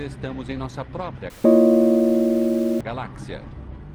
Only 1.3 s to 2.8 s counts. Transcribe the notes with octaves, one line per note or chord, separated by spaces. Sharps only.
A#3 E4 F4 C#5 D#5